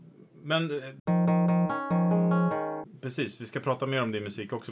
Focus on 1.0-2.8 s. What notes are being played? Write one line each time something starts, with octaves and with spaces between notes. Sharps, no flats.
D#3 F3
D#3
D#3
C#4
D#3 F3
G#3
C#4
D#3